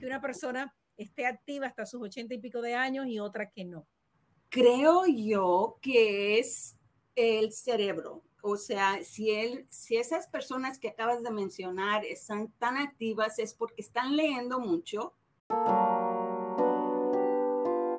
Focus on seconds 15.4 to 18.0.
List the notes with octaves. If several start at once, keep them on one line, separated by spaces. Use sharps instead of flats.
A#3 A4
F#3 G3 A#3
B3 D4 F#4
G4
F4